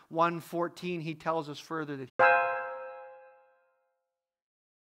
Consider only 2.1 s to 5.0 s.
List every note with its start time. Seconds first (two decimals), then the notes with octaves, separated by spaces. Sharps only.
2.19 C5 F5 G#5 A#5 E6